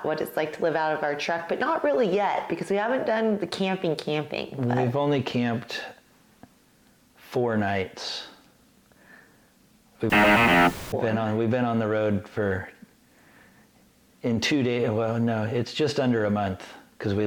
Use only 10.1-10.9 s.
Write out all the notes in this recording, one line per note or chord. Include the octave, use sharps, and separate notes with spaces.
G#2
G#2
A#2
F2